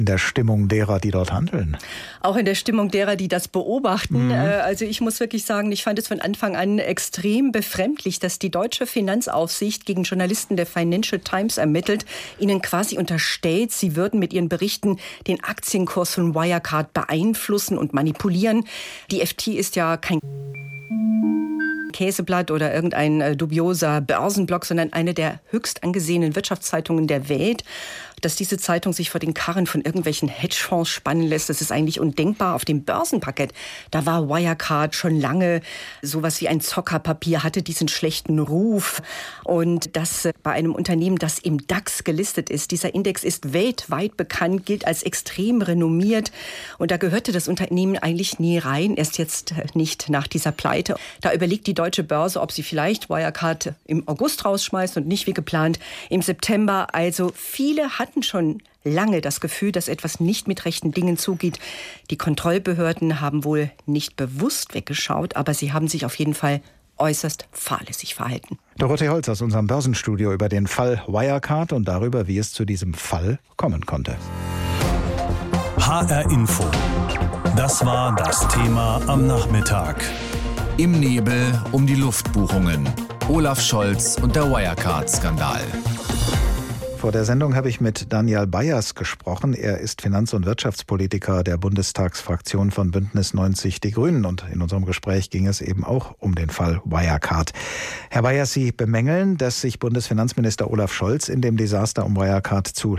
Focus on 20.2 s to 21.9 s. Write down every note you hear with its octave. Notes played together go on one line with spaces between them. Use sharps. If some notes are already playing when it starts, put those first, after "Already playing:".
C#3
D7
A3
D#4
G6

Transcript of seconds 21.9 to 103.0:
Käseblatt oder irgendein äh, dubioser Börsenblock, sondern eine der höchst angesehenen Wirtschaftszeitungen der Welt dass diese Zeitung sich vor den Karren von irgendwelchen Hedgefonds spannen lässt. Das ist eigentlich undenkbar. Auf dem Börsenparkett, da war Wirecard schon lange sowas wie ein Zockerpapier, hatte diesen schlechten Ruf. Und das äh, bei einem Unternehmen, das im DAX gelistet ist. Dieser Index ist weltweit bekannt, gilt als extrem renommiert. Und da gehörte das Unternehmen eigentlich nie rein, erst jetzt äh, nicht nach dieser Pleite. Da überlegt die deutsche Börse, ob sie vielleicht Wirecard im August rausschmeißt und nicht wie geplant im September. Also viele hatten hatten schon lange das Gefühl, dass etwas nicht mit rechten Dingen zugeht. Die Kontrollbehörden haben wohl nicht bewusst weggeschaut, aber sie haben sich auf jeden Fall äußerst fahrlässig verhalten. Dorothee Holz aus unserem Börsenstudio über den Fall Wirecard und darüber, wie es zu diesem Fall kommen konnte. HR Info. Das war das Thema am Nachmittag. Im Nebel um die Luftbuchungen. Olaf Scholz und der Wirecard-Skandal. Vor der Sendung habe ich mit Daniel Bayers gesprochen. Er ist Finanz- und Wirtschaftspolitiker der Bundestagsfraktion von Bündnis 90 Die Grünen. Und in unserem Gespräch ging es eben auch um den Fall Wirecard. Herr Bayers, Sie bemängeln, dass sich Bundesfinanzminister Olaf Scholz in dem Desaster um Wirecard zu